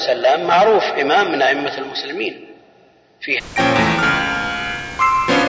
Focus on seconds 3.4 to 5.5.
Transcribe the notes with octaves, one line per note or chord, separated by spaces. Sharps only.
A#2 F3 C#4 G5 A#6 D7
E2 A3
C#2 F6
C6 D6 E6 C7
F3 B3 C#4 D4 F4 C#5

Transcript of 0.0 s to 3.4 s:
سلام معروف إمام من أئمة المسلمين في